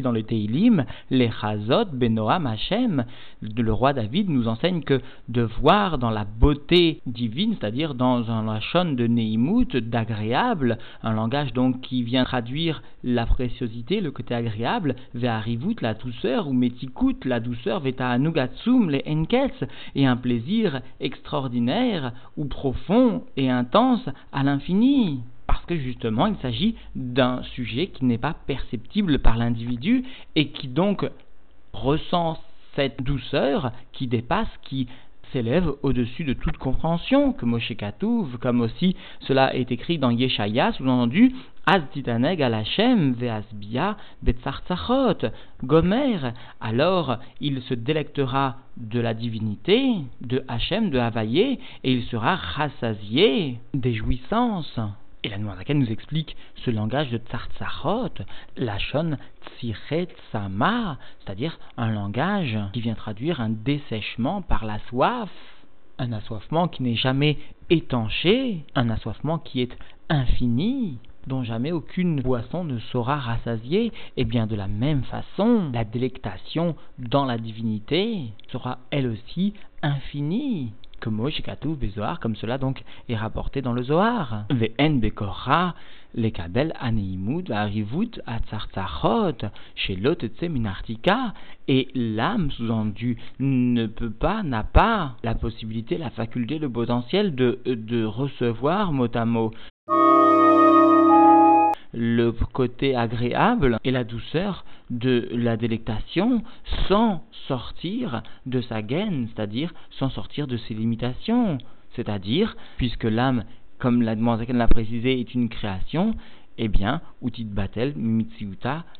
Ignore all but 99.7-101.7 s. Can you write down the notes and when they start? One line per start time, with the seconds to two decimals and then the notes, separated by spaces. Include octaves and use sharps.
99.90 G2 E4 D#5 C#6
101.09 G#5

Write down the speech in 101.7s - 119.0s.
le côté agréable et la douceur de la délectation sans sortir de sa gaine, c'est-à-dire sans sortir de ses limitations. C'est-à-dire, puisque l'âme, comme la l'a précisé, est une création, eh bien, utit batel mitsiuta